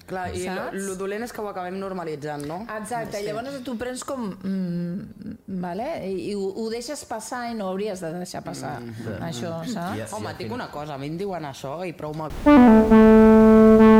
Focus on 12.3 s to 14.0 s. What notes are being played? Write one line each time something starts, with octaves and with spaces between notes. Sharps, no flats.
D4
B3
A3
A3
A3